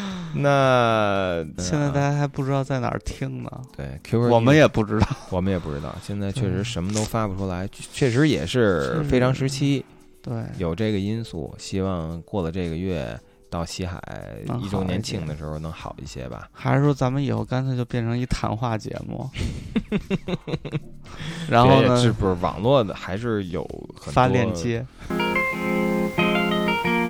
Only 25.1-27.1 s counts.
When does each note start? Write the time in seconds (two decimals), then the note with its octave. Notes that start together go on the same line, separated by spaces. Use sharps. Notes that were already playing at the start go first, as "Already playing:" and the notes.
Already playing: F3 G#3 C4
25.20 A#4
25.35 C5
25.53 F3 G#3 C4
26.18 F3 G#3 C4 D#5
26.35 F5
26.51 D#5
26.68 A#4
26.84 F3 A#3 A#4